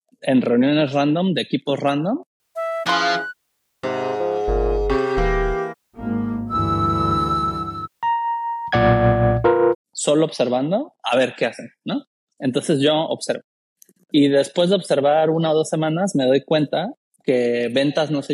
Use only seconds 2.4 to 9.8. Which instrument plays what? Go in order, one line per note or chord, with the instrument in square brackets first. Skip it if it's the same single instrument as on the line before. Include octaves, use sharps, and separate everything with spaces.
[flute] E5
[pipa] E3 C6 [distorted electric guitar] F3 [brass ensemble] C#4 G#4 F5 [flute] F#6
[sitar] G#2 [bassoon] C3
[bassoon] F3
[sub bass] G1 [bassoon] A#2
[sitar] C3 [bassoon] G4
[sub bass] D#1 [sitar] E3 A#3
[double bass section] G#1 A#3
[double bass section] D2 G2 E3 [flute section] E6
[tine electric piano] A#5
B1 A#2 D5 F#5 G#6
F4 A#4 B4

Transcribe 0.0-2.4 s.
en reuniones random de equipos random,